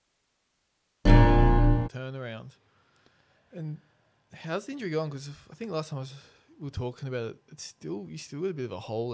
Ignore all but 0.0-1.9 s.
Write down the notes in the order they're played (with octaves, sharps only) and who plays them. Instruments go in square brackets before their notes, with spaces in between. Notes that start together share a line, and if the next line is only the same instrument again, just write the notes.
[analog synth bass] D1 [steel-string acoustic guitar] F2 A#2 D4